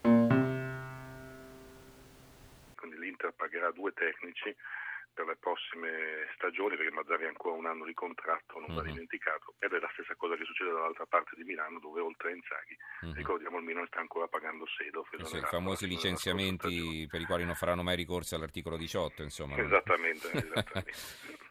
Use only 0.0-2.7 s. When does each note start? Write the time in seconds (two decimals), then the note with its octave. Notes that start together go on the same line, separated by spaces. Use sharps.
0.05 A#2
0.30 C3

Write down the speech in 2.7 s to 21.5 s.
Quindi l'Inter pagherà due tecnici per le prossime stagioni, perché Mazzari ha ancora un anno di contratto, non va uh-huh. dimenticato, ed è la stessa cosa che succede dall'altra parte di Milano, dove oltre a Inzaghi, uh-huh. ricordiamo il Milan sta ancora pagando Sedo. Sì, I famosi licenziamenti per i quali non faranno mai ricorso all'articolo 18, insomma. Esattamente, esattamente.